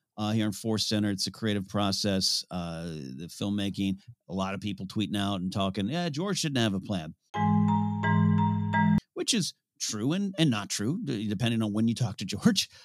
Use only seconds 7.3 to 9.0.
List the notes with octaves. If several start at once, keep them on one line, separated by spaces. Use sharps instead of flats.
G#2 E3 G#3 G#5
A#5
G#2 E3 G#3 A#5
A#5
E3 G#3 A#5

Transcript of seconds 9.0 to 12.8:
which is true and, and not true, depending on when you talk to George.